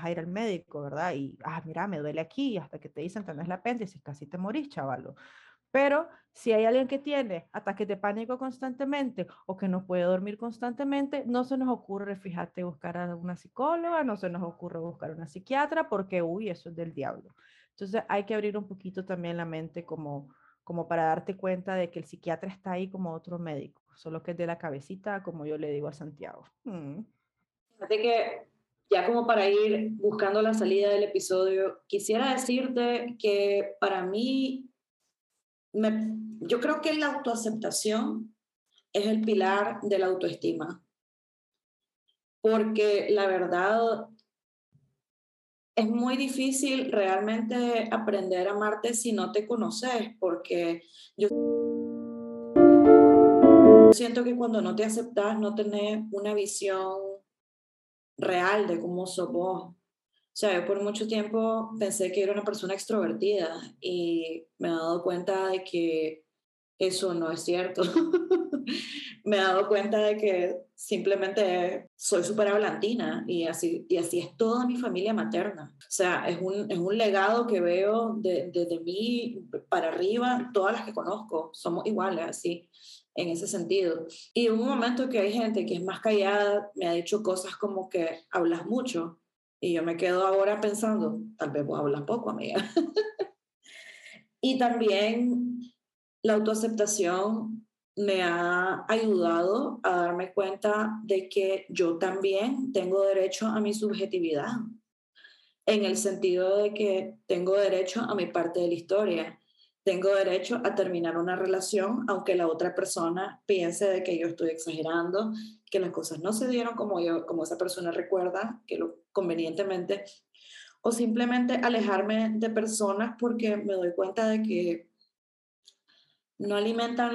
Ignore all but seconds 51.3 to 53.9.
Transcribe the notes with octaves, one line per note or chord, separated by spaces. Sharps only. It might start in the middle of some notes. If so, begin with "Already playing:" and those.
Already playing: A#3 D4
D4 F4
F4 A4
F4 A4
C#4 E4
A3 C#4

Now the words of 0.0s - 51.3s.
a ir al médico, ¿verdad? Y, ah, mira, me duele aquí, hasta que te dicen, tenés la apéndice, casi te morís, chavalo. Pero si hay alguien que tiene ataques de pánico constantemente o que no puede dormir constantemente, no se nos ocurre, fíjate, buscar a una psicóloga, no se nos ocurre buscar a una psiquiatra porque, uy, eso es del diablo. Entonces hay que abrir un poquito también la mente como, como para darte cuenta de que el psiquiatra está ahí como otro médico, solo que es de la cabecita, como yo le digo a Santiago. Mm. Fíjate que ya como para ir buscando la salida del episodio, quisiera decirte que para mí, me, yo creo que la autoaceptación es el pilar de la autoestima. Porque la verdad, es muy difícil realmente aprender a amarte si no te conoces, porque yo